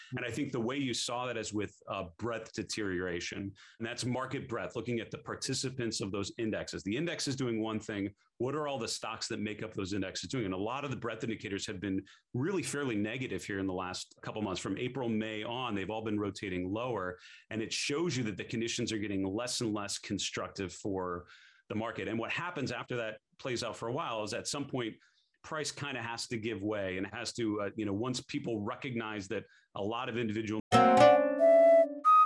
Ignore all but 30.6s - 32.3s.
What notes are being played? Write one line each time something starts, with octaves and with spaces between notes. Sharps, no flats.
F#3 A#3 C4 F#5
C#4 D4
E5
D#6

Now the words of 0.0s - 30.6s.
And I think the way you saw that is with uh, breadth deterioration, and that's market breadth, looking at the participants of those indexes. The index is doing one thing. What are all the stocks that make up those indexes doing? And a lot of the breadth indicators have been really fairly negative here in the last couple months. From April, May on, they've all been rotating lower, and it shows you that the conditions are getting less and less constructive for the market. And what happens after that plays out for a while is at some point, price kind of has to give way and it has to, uh, you know, once people recognize that a lot of individual